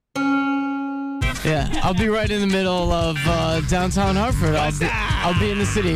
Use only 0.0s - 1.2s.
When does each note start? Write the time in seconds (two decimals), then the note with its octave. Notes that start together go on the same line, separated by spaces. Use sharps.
0.15 C#4